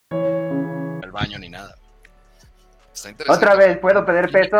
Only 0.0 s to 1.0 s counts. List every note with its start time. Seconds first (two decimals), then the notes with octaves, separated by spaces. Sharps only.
0.11 E3 C#5
0.51 C#3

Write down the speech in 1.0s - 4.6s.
al baño ni nada. Está interesante. Otra vez, ¿puedo perder peso?